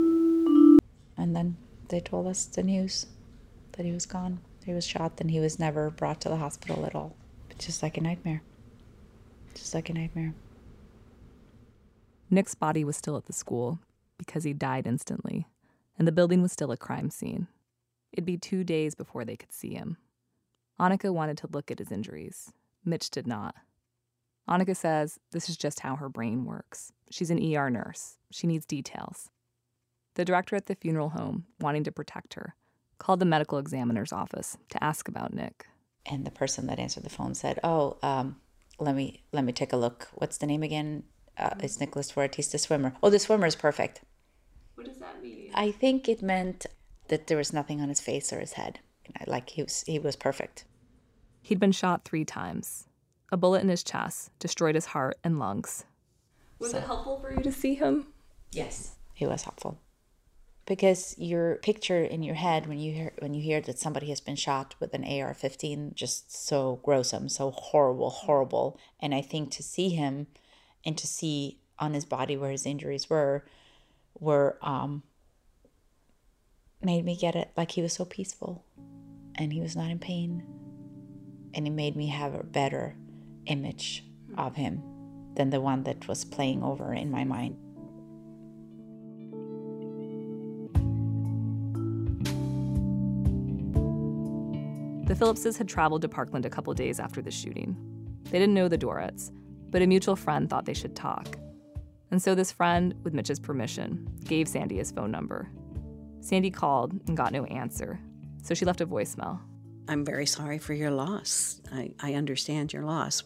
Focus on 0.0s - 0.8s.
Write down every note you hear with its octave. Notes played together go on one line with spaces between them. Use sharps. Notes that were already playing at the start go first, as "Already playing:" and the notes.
Already playing: E4
D4
E4